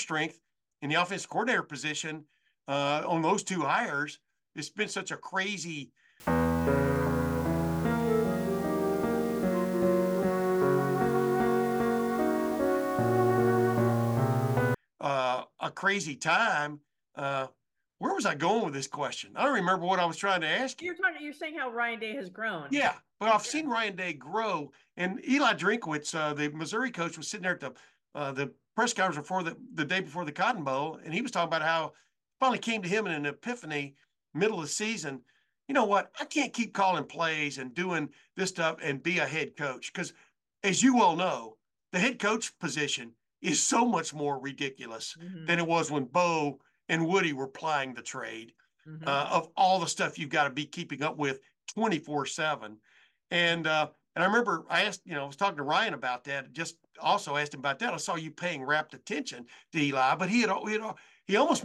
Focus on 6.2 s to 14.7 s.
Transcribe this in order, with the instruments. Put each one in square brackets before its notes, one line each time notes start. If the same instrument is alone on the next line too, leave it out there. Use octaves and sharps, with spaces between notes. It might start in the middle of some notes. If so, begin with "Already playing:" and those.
[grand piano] E2 [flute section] B4
[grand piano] C#3
E2
E3
[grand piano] A#3 [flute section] A#4
[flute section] A4
[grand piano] F#3 [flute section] G#4
[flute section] G4
[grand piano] D#4
A#3
[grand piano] F#3 [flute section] F#4
[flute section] F4
F4
[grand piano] F#3
[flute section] G4
[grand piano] F#3 [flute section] F#4
[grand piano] C#3
A#3
A#3
A#3
D#4
[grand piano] C#4 [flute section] F#4
[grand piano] A#2
A#3
A#2
[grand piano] C3 [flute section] G#4
[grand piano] B3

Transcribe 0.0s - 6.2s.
strength in the offensive coordinator position uh, on those two hires. It's been such a crazy,